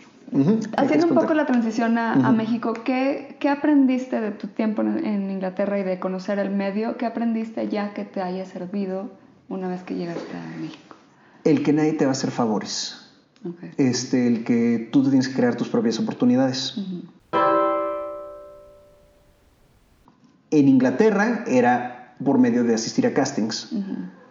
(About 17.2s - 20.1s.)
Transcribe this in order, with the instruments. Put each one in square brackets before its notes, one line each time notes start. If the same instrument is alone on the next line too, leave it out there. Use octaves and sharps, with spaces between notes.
[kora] E4 G4 C5 D5